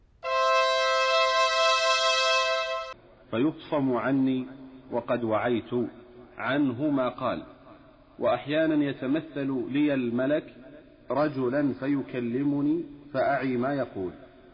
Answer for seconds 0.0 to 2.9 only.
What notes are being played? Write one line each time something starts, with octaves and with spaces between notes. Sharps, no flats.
C5 E5